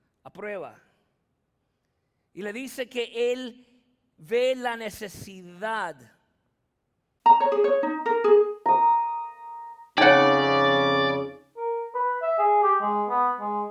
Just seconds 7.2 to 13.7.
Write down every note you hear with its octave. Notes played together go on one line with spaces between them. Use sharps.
A#5
C#5
G#4
C#5
D#4
A#4
G#4
A#5 D#6
F2 C#3 D#4 C#5 D5 F#5 G5
A#4
B4
E5
G#4
G4
G#3
B3
G#3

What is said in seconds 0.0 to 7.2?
a prueba. Y le dice que él ve la necesidad